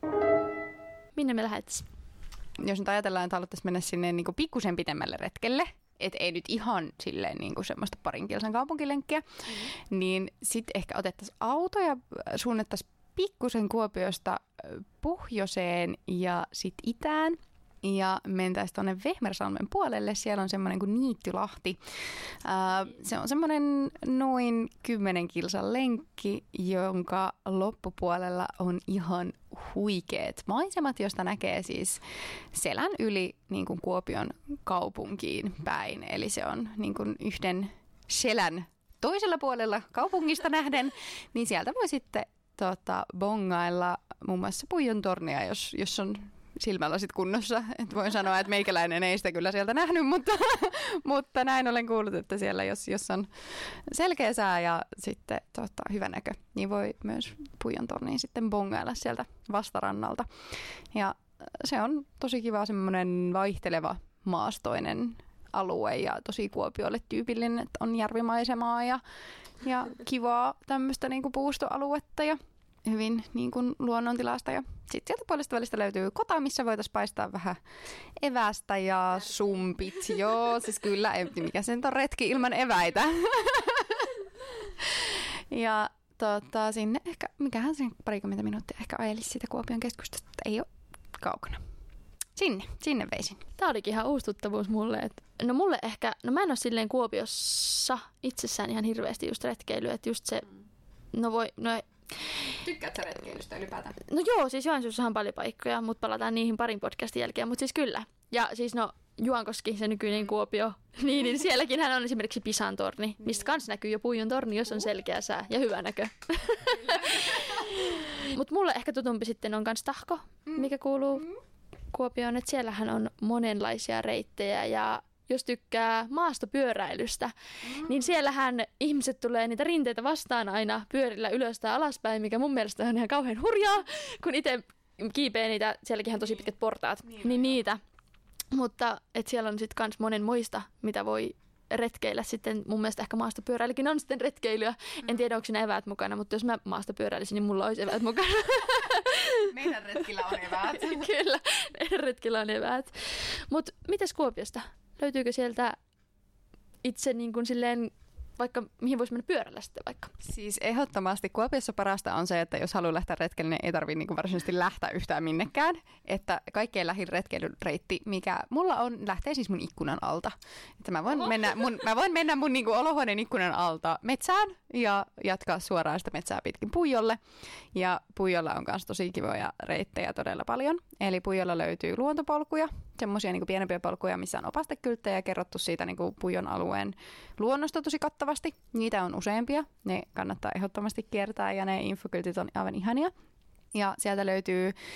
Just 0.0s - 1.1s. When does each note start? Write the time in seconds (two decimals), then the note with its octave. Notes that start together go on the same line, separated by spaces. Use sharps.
0.03 D#4
0.12 G#4
0.21 E5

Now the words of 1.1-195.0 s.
Minne me lähdettäisiin? Jos nyt ajatellaan, että haluttaisiin mennä sinne niin pikkusen pitemmälle retkelle, et ei nyt ihan silleen niin kuin semmoista parin kilsan kaupunkilenkkiä, mm-hmm. niin sitten ehkä otettaisiin auto ja suunnettaisiin pikkusen Kuopiosta ö, pohjoiseen ja sitten itään ja mentäisiin tuonne Vehmersalmen puolelle. Siellä on semmoinen kuin Niittylahti. Se on semmoinen noin 10 kilsan lenkki, jonka loppupuolella on ihan huikeet maisemat, josta näkee siis selän yli niin kuin Kuopion kaupunkiin päin. Eli se on niin kuin yhden selän toisella puolella kaupungista nähden, niin sieltä voi sitten tota, bongailla muun muassa Puijon tornia, jos, jos on silmälasit kunnossa. Et voin sanoa, että meikäläinen ei sitä kyllä sieltä nähnyt, mutta, mutta näin olen kuullut, että siellä jos, jos on selkeä sää ja sitten tota, hyvä näkö, niin voi myös Puijon torniin sitten bongailla sieltä vastarannalta. Ja se on tosi kiva semmoinen vaihteleva maastoinen alue ja tosi Kuopiolle tyypillinen, että on järvimaisemaa ja, ja kivaa tämmöistä niinku puustoaluetta ja hyvin niin kuin luonnontilasta. Ja sitten sieltä puolesta välistä löytyy kota, missä voitaisiin paistaa vähän evästä ja sumpit. Joo, siis kyllä, ei, mikä sen on retki ilman eväitä. ja tota, sinne ehkä, mikähän sen parikymmentä minuuttia ehkä ajelisi siitä Kuopion keskustasta, ei ole kaukana. Sinne, sinne veisin. Tämä olikin ihan uustuttavuus mulle. Että, no mulle ehkä, no mä en ole silleen Kuopiossa itsessään ihan hirveästi just retkeilyä, että just se, no voi, no Tykkäätkö retkeilystä ylipäätään? No joo, siis Joensuussa on paljon paikkoja, mutta palataan niihin parin podcastin jälkeen, mutta siis kyllä. Ja siis no Juankoski, se nykyinen Kuopio, niin, niin sielläkin hän on esimerkiksi Pisan torni, mistä kans näkyy jo Puijon torni, jos on selkeä sää ja hyvä näkö. mutta mulle ehkä tutumpi sitten on kans Tahko, mikä kuuluu Kuopioon, että siellähän on monenlaisia reittejä ja jos tykkää maastopyöräilystä, mm. niin siellähän ihmiset tulee niitä rinteitä vastaan aina pyörillä ylös tai alaspäin, mikä mun mielestä on ihan kauhean hurjaa, kun itse kiipee niitä, sielläkin on tosi pitkät portaat, niin, niin niitä. Mutta et siellä on sitten kans monen muista, mitä voi retkeillä sitten, mun mielestä ehkä maastopyöräilykin on sitten retkeilyä. Mm. En tiedä, onko siinä eväät mukana, mutta jos mä maastopyöräilisin, niin mulla olisi eväät mukana. Meidän retkillä on eväät. Kyllä, meidän retkillä on eväät. Mutta mitäs Kuopiosta? Löytyykö sieltä itse niin kuin silleen, vaikka mihin voisi mennä pyörällä sitten vaikka? Siis ehdottomasti Kuopiossa parasta on se, että jos haluaa lähteä retkelle, niin ei tarvitse niin varsinaisesti lähteä yhtään minnekään. Että kaikkein lähin retkeilyreitti, mikä mulla on, lähtee siis mun ikkunan alta. Että mä voin mennä mun, mä voin mennä mun niin kuin olohuoneen ikkunan alta metsään ja jatkaa suoraan sitä metsää pitkin Puijolle. Ja Puijolla on myös tosi kivoja reittejä todella paljon. Eli Puijolla löytyy luontopolkuja, semmoisia niin pienempiä polkuja, missä on opastekylttejä kerrottu siitä niin kuin Puijon alueen luonnosta tosi kattavasti. Niitä on useampia, ne kannattaa ehdottomasti kiertää ja ne infokyltit on aivan ihania. Ja sieltä löytyy